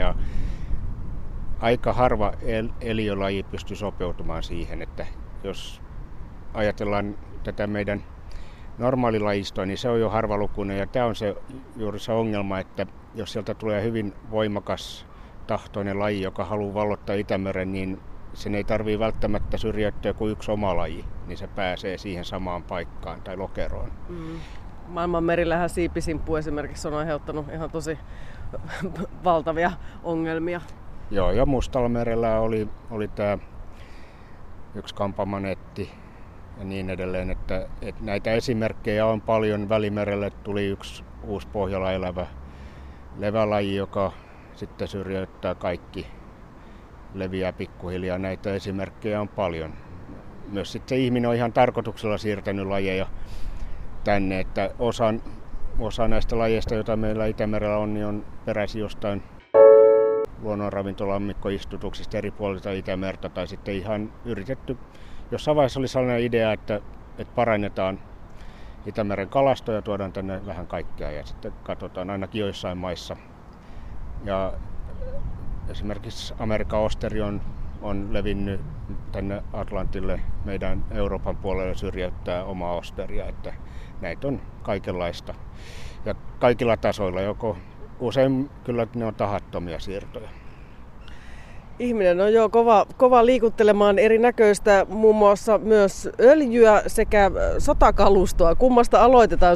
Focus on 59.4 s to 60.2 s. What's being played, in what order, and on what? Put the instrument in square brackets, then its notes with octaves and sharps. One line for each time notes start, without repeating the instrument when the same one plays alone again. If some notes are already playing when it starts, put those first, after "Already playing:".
[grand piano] A4 C#5